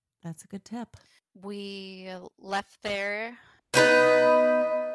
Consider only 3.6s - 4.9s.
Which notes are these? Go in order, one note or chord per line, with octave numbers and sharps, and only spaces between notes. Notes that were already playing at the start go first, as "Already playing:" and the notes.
B3 D#4 B4 D#5